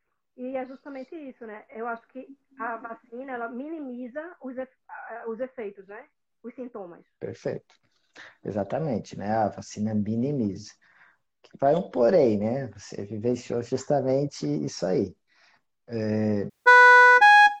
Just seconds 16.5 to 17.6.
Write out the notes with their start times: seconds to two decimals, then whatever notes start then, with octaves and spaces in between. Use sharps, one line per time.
16.67 B4
17.21 G#5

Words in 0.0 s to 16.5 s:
E é justamente isso, né? Eu acho que a vacina, ela minimiza os, os efeitos, né? Os sintomas. Perfeito. Exatamente, né? A vacina minimiza. Vai um porém, né? Você vivenciou justamente isso aí. É,